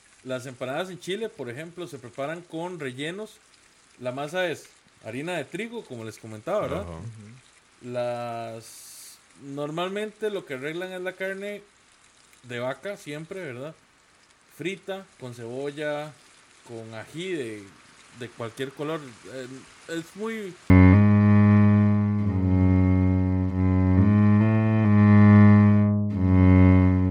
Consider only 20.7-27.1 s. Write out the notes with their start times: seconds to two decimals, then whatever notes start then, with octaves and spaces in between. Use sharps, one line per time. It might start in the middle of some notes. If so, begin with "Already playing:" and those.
Already playing: F#2
20.93 G#2
22.23 F#2
23.55 F#2
23.97 G#2
24.41 A2
24.84 G#2
26.15 F#2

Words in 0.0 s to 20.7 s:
Las empanadas en Chile, por ejemplo, se preparan con rellenos. La masa es harina de trigo, como les comentaba, ¿verdad? Las normalmente lo que arreglan es la carne de vaca siempre, ¿verdad? Frita con cebolla, con ají de, de cualquier color. Eh, es muy